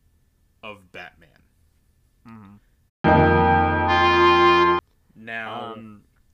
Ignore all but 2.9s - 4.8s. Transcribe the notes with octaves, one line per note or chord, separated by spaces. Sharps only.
F2 D#3 A#3 D#4
F4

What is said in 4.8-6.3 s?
Now, um,